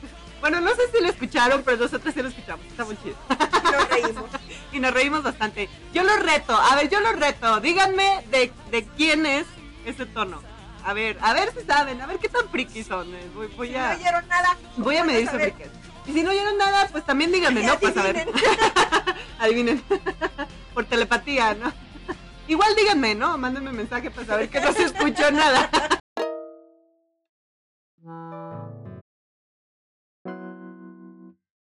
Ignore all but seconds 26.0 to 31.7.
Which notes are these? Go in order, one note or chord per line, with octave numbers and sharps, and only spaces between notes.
E4 A#4 D#5
E3
D5
A2 C#3 B3
F#2
F#3 B3 E4 C6 F#6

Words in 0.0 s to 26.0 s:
Bueno, no sé si lo escucharon, pero nosotros sí lo escuchamos. Está muy chido. Nos reímos. y nos reímos bastante. Yo lo reto, a ver, yo lo reto. Díganme de, de quién es ese tono. A ver, a ver si saben, a ver qué tan friki son. eh. Voy, voy Si no a, oyeron nada. voy a medir su saber. friquez. Y si no oyeron nada, pues también díganme, ¿no? Pues a ver. Adivinen. Por telepatía, ¿no? Igual díganme, ¿no? Mándenme mensaje para saber que no se escuchó nada